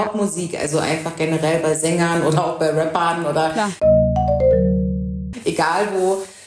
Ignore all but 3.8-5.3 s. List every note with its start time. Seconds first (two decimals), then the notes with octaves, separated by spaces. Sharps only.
3.82 D2 C3 F#3 A#3 D#5
4.16 F#5
4.28 D5
4.40 C5
4.51 D2 D3 F#3 A#4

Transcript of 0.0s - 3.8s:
Popmusik, also einfach generell bei Sängern oder auch bei Rappern oder Klar.